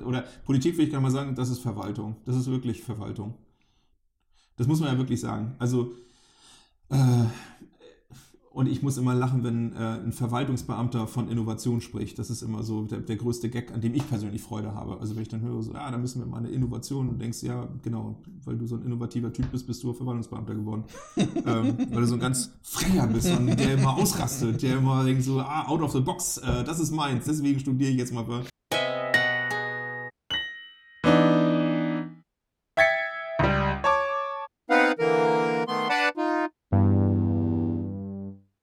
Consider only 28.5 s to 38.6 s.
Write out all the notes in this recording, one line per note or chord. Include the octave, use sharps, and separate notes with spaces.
C3 B3 D#5 E5 G#5
B2 B4 F#5 A#6
G#4
A#6 F#7
E3 B3 D4 D#4
E5 G5 G#6 A6 B6 C#7
C#2 G3
C#5 A5 D6
B3 C4 D#4 B4 F5 F#5
D3 E3 A#3 A#4
D#3 A3 B3 C6
D4 B4 D5 F#5 A5 B5
D#4 F4
E2 G2